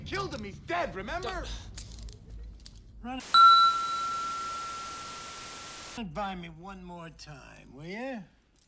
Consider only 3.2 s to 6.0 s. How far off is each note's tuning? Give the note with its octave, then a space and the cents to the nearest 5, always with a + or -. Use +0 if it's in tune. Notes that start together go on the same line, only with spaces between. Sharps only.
E6 +45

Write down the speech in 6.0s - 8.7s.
it by me one more time, will you?